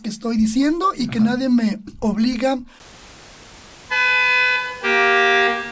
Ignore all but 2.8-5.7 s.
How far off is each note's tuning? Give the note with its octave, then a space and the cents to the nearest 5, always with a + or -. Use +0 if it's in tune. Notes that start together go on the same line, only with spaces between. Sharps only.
B4 +25 A5 -40
A#3 +15 G4 +0